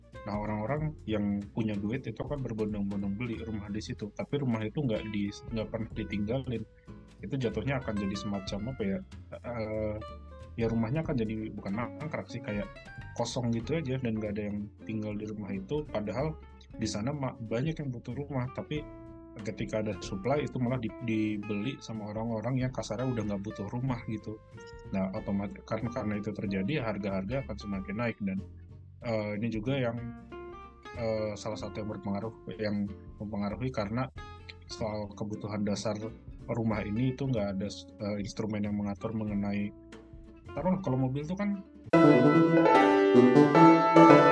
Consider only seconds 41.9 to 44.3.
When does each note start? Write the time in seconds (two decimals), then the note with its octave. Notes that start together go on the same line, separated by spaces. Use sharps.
41.93 E3 B4 E5
42.04 D3
42.13 B2
42.23 D3
42.34 E3
42.47 E3
42.57 B4
42.65 A4
42.74 D4 G4
43.14 B2
43.35 D3
43.55 E3 E4 A4
43.96 E3 A4 D5
44.09 D3 B4 E5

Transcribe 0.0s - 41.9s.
Nah orang-orang yang punya duit itu kan berbondong-bondong beli rumah di situ, tapi rumah itu nggak di nggak pernah ditinggalin. Itu jatuhnya akan jadi semacam apa ya? Uh, ya rumahnya akan jadi bukan mangkrak sih kayak kosong gitu aja dan nggak ada yang tinggal di rumah itu. Padahal di sana banyak yang butuh rumah, tapi ketika ada supply itu malah dibeli sama orang-orang yang kasarnya udah nggak butuh rumah gitu. Nah otomatis karena karena itu terjadi harga-harga akan semakin naik dan uh, ini juga yang uh, salah satu yang berpengaruh yang mempengaruhi karena soal kebutuhan dasar rumah ini itu nggak ada uh, instrumen yang mengatur mengenai taruh kalau mobil itu kan